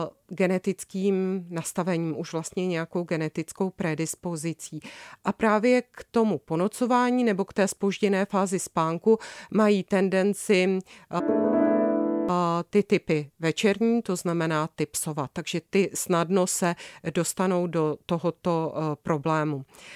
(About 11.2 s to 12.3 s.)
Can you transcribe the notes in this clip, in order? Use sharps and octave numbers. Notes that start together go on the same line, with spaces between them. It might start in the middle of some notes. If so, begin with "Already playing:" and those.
Already playing: D4 E4
A3
B3
E4
D4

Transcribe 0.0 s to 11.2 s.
genetickým nastavením, už vlastně nějakou genetickou predispozicí. A právě k tomu ponocování nebo k té spožděné fázi spánku mají tendenci